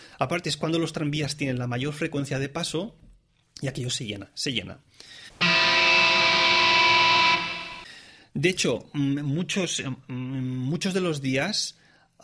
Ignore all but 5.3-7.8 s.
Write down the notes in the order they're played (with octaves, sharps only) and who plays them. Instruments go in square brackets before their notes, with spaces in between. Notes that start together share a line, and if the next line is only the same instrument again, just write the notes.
[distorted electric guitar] F3 E4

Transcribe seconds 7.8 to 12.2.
De hecho, mm, muchos, mm, muchos de los días,